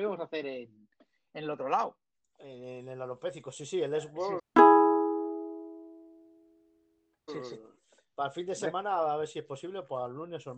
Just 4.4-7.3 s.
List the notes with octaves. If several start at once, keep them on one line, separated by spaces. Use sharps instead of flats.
E4 G#4